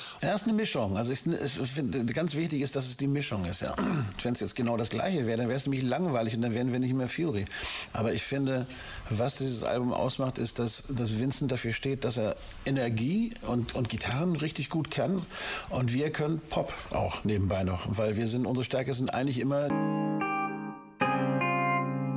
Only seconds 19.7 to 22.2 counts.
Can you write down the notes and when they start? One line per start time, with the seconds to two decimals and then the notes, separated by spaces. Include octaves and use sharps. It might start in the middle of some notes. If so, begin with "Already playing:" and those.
Already playing: D#3 G#3 C#4
20.21 G4
21.01 C#3 G3 C4 G#4
21.41 F4